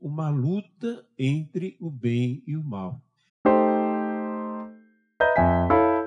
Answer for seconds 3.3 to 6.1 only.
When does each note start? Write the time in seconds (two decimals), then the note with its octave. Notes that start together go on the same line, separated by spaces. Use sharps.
3.45 A3 D#4 G4 C5
5.20 B4 D#5 E5 A#5 G6
5.36 F2 E5 G#5 B6
5.70 E4 A4 C#5 F5 B5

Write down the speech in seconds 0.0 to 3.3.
uma luta entre o bem e o mal.